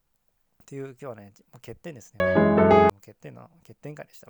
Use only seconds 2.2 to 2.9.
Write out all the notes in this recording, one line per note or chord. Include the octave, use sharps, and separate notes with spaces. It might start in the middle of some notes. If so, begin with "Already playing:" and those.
Already playing: F#2 C#5
E3 G#3
F#2 A4
G#4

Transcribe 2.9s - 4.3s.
もう欠点の、欠点会でした。